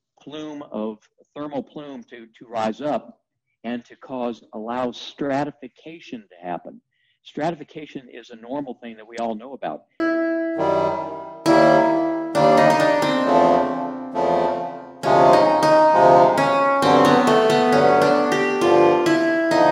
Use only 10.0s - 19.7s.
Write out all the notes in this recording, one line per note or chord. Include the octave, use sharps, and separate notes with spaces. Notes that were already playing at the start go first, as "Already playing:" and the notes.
Already playing: E4
F#2 D#3 G3
D#2 D#3 G3 A#3 E4
D#2 D#3 G3 A#3 D4
D#4
D#4
D4
C4
E2 C#3 F3 A3
E2 C#3 F3 A3
D2 C3 F3 G#3 C#4
D#4
D#4
D2 C3 F3 G#3
C#4
G2 D3 F#3 C4
B3
A3
B3
G2 D3 F#3 C#4
D4
G4
G2 D3 F3 F4
E4
D3 F3 D#4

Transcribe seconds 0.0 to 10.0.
plume of thermal plume to, to rise up and to cause allow stratification to happen. Stratification is a normal thing that we all know about.